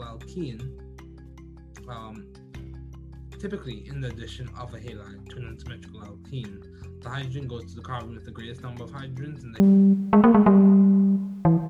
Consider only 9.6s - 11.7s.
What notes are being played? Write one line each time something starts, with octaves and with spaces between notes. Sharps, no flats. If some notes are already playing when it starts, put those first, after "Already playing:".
Already playing: G3
G#3
A#3
G#3
G3
E3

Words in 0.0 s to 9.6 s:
alkene, um, typically in the addition of a halide to an unsymmetrical alkene, the hydrogen goes to the carbon with the greatest number of hydrogens and the